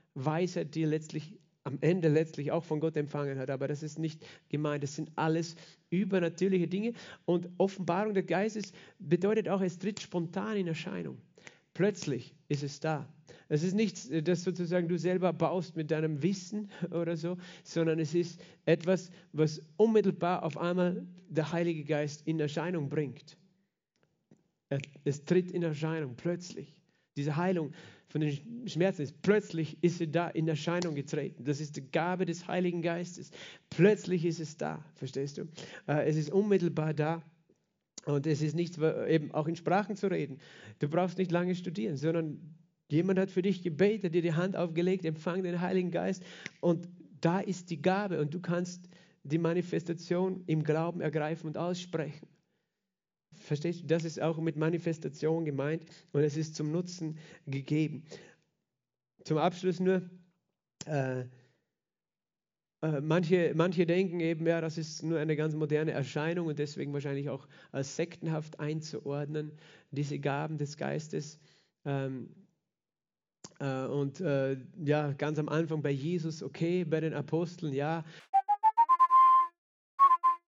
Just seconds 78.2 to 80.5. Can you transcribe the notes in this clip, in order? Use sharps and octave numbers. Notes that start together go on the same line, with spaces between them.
G5
G#5
A5
A#5
C6
C6
C6
C#6
C6
C6